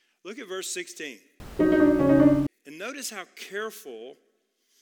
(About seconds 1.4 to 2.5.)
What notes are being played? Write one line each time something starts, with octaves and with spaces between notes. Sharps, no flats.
F#3 D#4
D#4
D4
C#3 C#4
D#4
D4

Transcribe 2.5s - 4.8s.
And notice how careful,